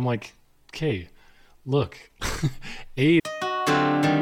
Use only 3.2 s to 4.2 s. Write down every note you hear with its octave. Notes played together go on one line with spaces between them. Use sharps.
D#5
F#4
D3 F#3 C4 F4 G4
D#3 G3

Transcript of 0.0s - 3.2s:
like, okay, look, a